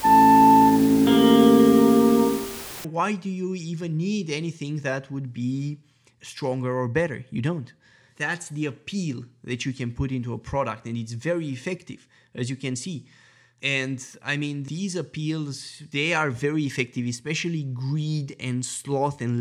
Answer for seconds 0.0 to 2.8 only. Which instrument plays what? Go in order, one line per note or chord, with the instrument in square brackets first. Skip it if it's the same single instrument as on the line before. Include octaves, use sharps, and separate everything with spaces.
[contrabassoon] A1 [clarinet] A5
[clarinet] C4
[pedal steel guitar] A#3 [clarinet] G4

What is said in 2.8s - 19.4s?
why do you even need anything that would be stronger or better? You don't. That's the appeal that you can put into a product, and it's very effective, as you can see. And I mean, these appeals, they are very effective, especially greed and sloth and